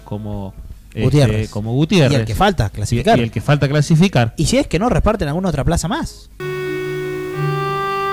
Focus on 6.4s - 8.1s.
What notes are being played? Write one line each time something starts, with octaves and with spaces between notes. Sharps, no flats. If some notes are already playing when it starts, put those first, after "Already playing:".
Already playing: D3 G3 F#4
D#4
C4
D3 G4
G3